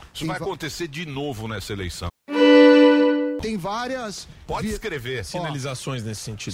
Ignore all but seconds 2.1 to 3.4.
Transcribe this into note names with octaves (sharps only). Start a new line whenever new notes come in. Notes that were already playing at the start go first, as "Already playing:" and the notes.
D4 B4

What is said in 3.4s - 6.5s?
Tem várias. Pode escrever. Sinalizações nesse sentido.